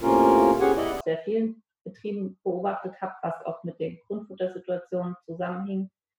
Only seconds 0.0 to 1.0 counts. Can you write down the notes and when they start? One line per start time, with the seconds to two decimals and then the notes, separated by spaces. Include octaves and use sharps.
0.02 A2 C3 A#3 C#4 F4 A#4
0.60 B3 C#4 G4 G#4 F#5 G#5
0.77 E4 D5 D#5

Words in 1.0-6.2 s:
sehr vielen Betrieben beobachtet habe, was auch mit den Grundfuttersituationen zusammenhing,